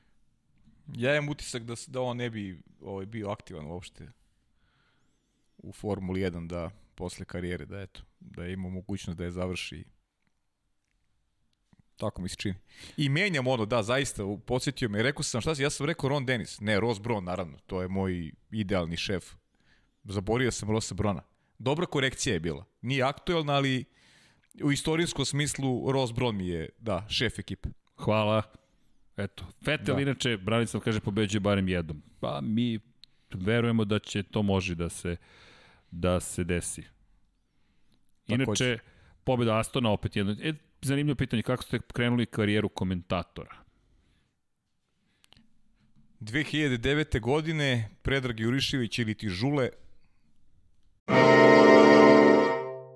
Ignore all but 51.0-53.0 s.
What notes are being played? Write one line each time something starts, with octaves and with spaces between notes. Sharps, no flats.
D2 C3 A#4